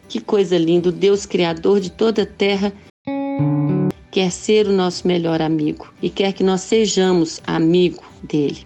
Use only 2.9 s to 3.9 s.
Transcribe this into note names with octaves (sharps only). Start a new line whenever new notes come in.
C#4
D3
F#3